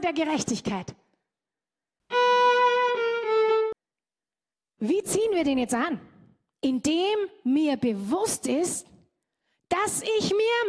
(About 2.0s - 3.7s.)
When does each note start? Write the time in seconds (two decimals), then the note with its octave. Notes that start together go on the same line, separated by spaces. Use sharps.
2.12 B4
2.97 A#4
3.26 A4